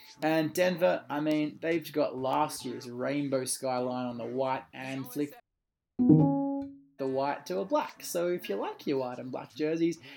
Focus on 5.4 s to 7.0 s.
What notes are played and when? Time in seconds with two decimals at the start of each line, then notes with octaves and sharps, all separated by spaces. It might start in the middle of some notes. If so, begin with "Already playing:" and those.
5.99 B3
6.09 D#3
6.19 C#4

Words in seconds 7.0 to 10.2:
the white to a black. So if you like your white and black jerseys,